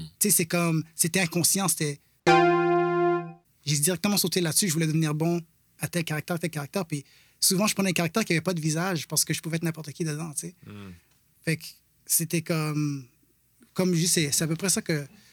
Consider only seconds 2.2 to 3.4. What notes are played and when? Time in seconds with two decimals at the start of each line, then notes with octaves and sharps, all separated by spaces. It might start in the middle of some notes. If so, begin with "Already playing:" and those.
2.27 E3 F4 G5 D#7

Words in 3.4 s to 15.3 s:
j'ai directement sauté là-dessus. Je voulais devenir bon à tel caractère, tel caractère. Puis souvent, je prenais un caractère qui n'avait pas de visage parce que je pouvais être n'importe qui dedans, tu sais. Fait que c'était comme, comme je dis, c'est, c'est à peu près ça que,